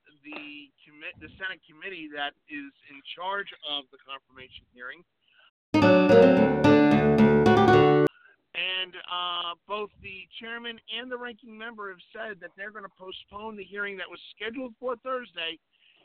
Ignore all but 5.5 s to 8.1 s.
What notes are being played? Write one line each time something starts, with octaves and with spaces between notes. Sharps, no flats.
D#4
F#3 D4
F#3 A#3
C4
D2
D3 D4
D2
D2
D2 F#4
G4
F#4
D3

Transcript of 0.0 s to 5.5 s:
the commit the Senate committee that is in charge of the confirmation hearing.